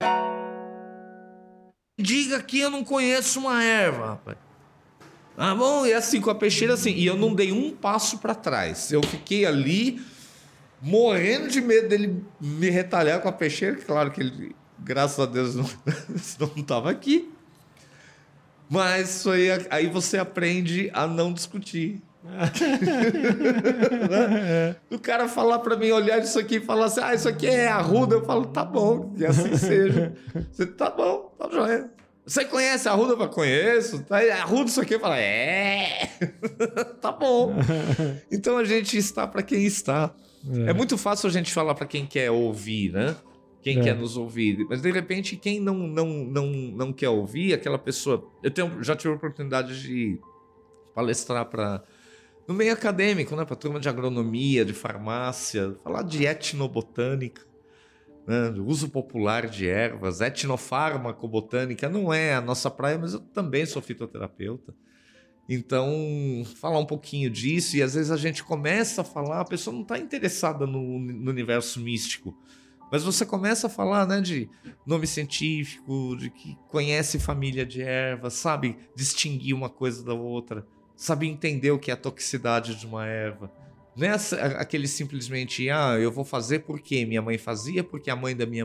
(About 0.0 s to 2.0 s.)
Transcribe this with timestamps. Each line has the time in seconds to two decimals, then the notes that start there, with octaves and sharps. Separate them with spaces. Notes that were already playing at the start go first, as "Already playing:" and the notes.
0.01 F#3 A3 B4 F#5 A#5